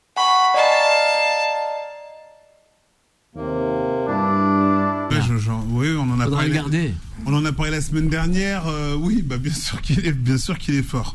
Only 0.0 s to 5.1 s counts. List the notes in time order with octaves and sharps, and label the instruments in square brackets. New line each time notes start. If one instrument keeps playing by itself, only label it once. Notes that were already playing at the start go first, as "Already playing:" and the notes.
[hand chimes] F#5 G#5 C#6 [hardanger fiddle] B5
[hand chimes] D5 D#5 A#5 [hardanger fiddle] F5 A5
[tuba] D#2 [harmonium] C3 A#3
[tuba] G2 [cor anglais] D4 [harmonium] E4